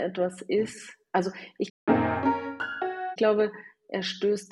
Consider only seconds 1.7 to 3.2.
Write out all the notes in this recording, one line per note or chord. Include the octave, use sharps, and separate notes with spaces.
F#2 A#2 D#3 A#3 C4
C#4 A#4
F6 F#6 G#6
F#4